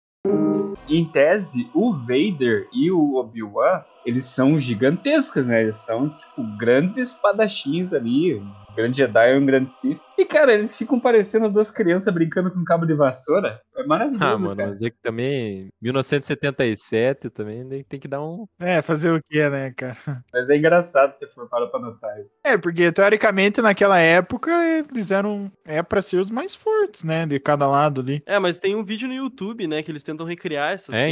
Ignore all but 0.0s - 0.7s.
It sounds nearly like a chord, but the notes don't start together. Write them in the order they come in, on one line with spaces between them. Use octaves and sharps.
G3 G#3 D#3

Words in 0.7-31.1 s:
Em tese, o Vader e o Obi-Wan, eles são gigantescos, né? Eles são, tipo, grandes espadachins ali. Um grande Jedi e um grande Sith. E, cara, eles ficam parecendo duas crianças brincando com cabo de vassoura. É maravilhoso, Ah, mano, cara. mas é que também. 1977 também tem- tem que dar um. É, fazer o quê, né, cara? Mas é engraçado se for para pra notar isso. É, porque teoricamente naquela época eles eram. É pra ser os mais fortes, né? De cada lado ali. É, mas tem um vídeo no YouTube, né, que eles tentam recriar essa É, cena.